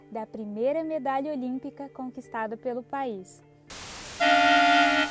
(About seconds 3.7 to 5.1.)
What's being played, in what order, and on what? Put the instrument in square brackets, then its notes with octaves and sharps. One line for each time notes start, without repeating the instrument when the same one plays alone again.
[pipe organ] C#4 D4 D#5 [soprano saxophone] F5